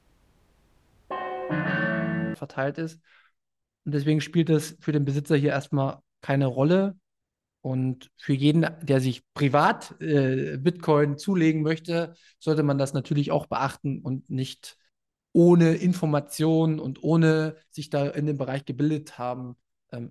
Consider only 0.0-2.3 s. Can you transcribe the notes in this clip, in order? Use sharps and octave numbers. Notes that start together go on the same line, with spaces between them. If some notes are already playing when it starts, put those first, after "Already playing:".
F#4 C5
F2 D3 E3 D4 D#4
F#2 E3 A3 E4 C#5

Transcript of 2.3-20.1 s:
verteilt ist und deswegen spielt das für den Besitzer hier erstmal keine Rolle. Und für jeden, der sich privat äh, Bitcoin zulegen möchte, sollte man das natürlich auch beachten und nicht ohne Information und ohne sich da in dem Bereich gebildet haben, ähm,